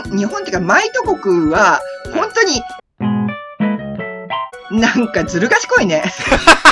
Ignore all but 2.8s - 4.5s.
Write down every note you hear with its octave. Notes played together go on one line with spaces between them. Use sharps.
G#2 B2 G#3
D5
G#3 A#3 E4 A4 B4 D#5
C#2 D#5
F#3 A4 E5
E5 G5 A#5 C6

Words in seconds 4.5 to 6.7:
なんかずる賢いね。